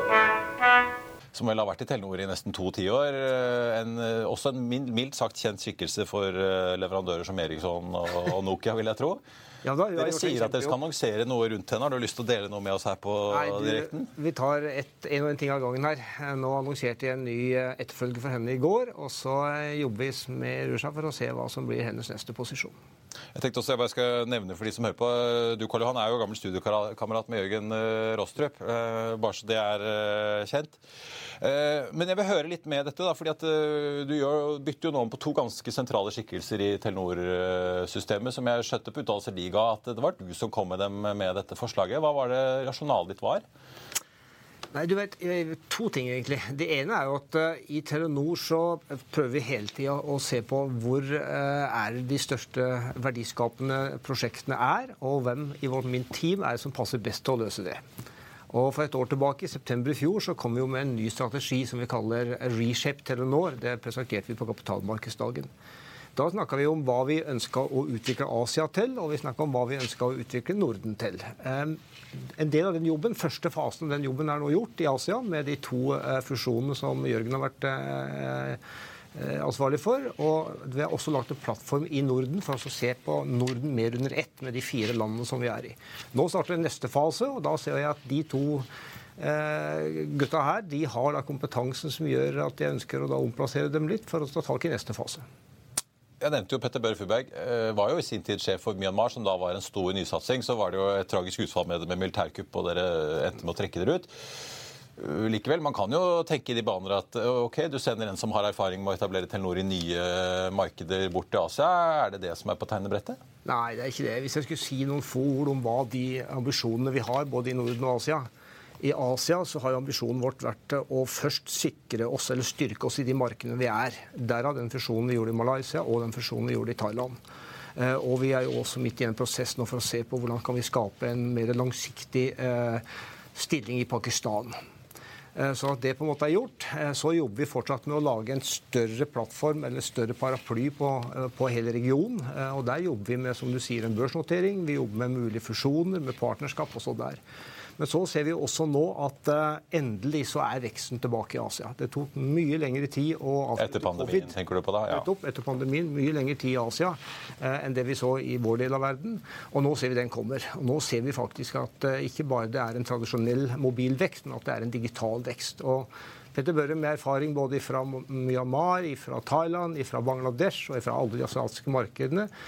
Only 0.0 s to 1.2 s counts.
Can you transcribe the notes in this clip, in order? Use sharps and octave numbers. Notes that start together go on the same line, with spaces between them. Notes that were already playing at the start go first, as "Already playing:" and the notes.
Already playing: B4 C#5
A3
B3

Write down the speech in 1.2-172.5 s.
som vel har vært i Telenor i nesten to tiår. En, også en mildt sagt kjent skikkelse for eh, leverandører som Eriksson og, og Nokia, vil jeg tro. Ja, da, dere sier at dere skal annonsere noe rundt henne. Har du lyst til å dele noe med oss her på Nei, du, direkten? Vi tar et, en og en ting av gangen her. Nå annonserte jeg en ny eh, etterfølger for henne i går. Og så eh, jobber vi med Rusha for å se hva som blir hennes neste posisjon. Jeg tenkte også jeg bare skal nevne for de som hører på, Du Karl Johan er jo gammel studiokamerat med Jørgen eh, Rostrup, eh, bare så det er eh, kjent. Men jeg vil høre litt med dette, da, fordi at du bytter jo nå om på to ganske sentrale skikkelser i Telenor-systemet, som jeg skjøtte på uttalelser Liga ga, at det var du som kom med dem med dette forslaget. Hva var det rasjonalet ditt var? Nei, du vet, To ting, egentlig. Det ene er jo at uh, i Telenor så prøver vi hele tida å se på hvor uh, er de største verdiskapende prosjektene er, og hvem i vårt, min team er det som passer best til å løse det. Og For et år tilbake, i september i fjor, så kom vi jo med en ny strategi som vi kaller Reshape Telenor. Det presenterte vi på kapitalmarkedsdagen. Da snakka vi om hva vi ønska å utvikle Asia til, og vi snakka om hva vi ønska å utvikle Norden til. En del av den jobben, Første fasen av den jobben er nå gjort i Asia, med de to eh, fusjonene som Jørgen har vært eh, eh, ansvarlig for. Og vi har også lagt en plattform i Norden for å se på Norden mer under ett med de fire landene som vi er i. Nå starter neste fase, og da ser jeg at de to gutta her de har da kompetansen som gjør at jeg ønsker å da omplassere dem litt for å ta tak i neste fase. Jeg nevnte jo Petter Børre Furberg. Eh, var jo i sin tid sjef for Myanmar, som da var en stor nysatsing. Så var det jo et tragisk utfall med det med militærkupp, og dere endte med å trekke dere ut. Eh, likevel, man kan jo tenke i de baner at eh, ok, du sender en som har erfaring med å etablere Telenor i nye markeder bort til Asia. Er det det som er på tegnebrettet? Nei, det er ikke det. Hvis jeg skulle si noen få ord om hva de ambisjonene vi har, både i Norden og Asia, i Asia så har ambisjonen vårt vært å først sikre oss eller styrke oss i de markedene vi er. Derav den fusjonen vi gjorde i Malaysia og den fusjonen vi gjorde i Thailand. Eh, og vi er jo også midt i en prosess nå for å se på hvordan kan vi skape en mer langsiktig eh, stilling i Pakistan. Eh, så det på en måte er gjort. Så jobber vi fortsatt med å lage en større plattform eller større paraply på, på hele regionen. Og der jobber vi med som du sier, en børsnotering. Vi jobber med mulige fusjoner, med partnerskap også der. Men så ser vi også nå at uh, endelig så er veksten tilbake i Asia. Det tok mye lengre tid å Etter pandemien, COVID. tenker du på da? Ja. Nettopp. Etter pandemien. Mye lengre tid i Asia uh, enn det vi så i vår del av verden. Og nå ser vi den kommer. Og nå ser vi faktisk at uh, ikke bare det er en tradisjonell mobil vekst, men at det er en digital vekst. Og Petter Børre med erfaring både fra Myanmar, fra Thailand, fra Bangladesh og fra alle de asiatiske markedene,